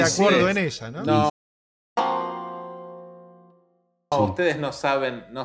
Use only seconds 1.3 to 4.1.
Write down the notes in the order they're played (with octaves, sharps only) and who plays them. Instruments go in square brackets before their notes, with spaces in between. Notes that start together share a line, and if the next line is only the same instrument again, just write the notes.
[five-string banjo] F3 A#3 C4 F#4 A#5